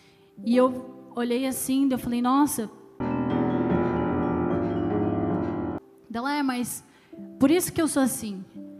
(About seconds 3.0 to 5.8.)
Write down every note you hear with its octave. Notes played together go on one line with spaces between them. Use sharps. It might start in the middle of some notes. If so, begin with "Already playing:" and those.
Already playing: E1 B2 A3 D4
C4
E2 E4
F4
F1 F4
D4
E2
F4
G#1 E4
E4
D4
G#2
B3
F1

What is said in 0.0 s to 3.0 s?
E eu olhei assim, eu falei, nossa,